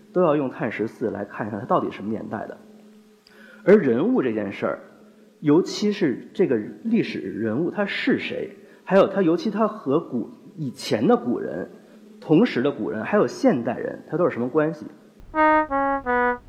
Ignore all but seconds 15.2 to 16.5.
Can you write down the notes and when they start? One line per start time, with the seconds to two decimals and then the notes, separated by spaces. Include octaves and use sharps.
15.35 D#4
15.71 C#4
16.06 B3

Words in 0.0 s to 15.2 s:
都要用碳十四来看一下它到底什么年代的，而人物这件事儿，尤其是这个历史人物他是谁，还有他尤其他和古以前的古人、同时的古人还有现代人，他都是什么关系？